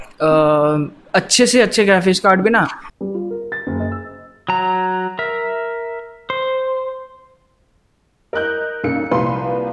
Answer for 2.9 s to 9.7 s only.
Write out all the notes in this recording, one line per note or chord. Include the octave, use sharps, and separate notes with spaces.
G3
F4
A#4
A6
F#1
D#5
E6
F#3 A#5
A#4 E5
C5
A#4 D#5 F#6 G6
B1 C#3 A#3 C#7
C2 A#2 F3 B4 C6